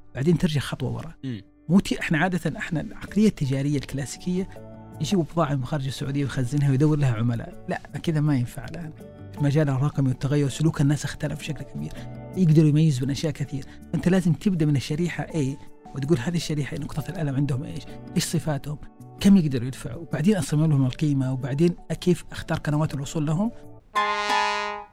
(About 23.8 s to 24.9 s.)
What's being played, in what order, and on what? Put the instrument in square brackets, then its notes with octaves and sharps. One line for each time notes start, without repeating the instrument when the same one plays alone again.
[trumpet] G#3 [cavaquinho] G#5 A5 C6
[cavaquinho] G#5 A5 B5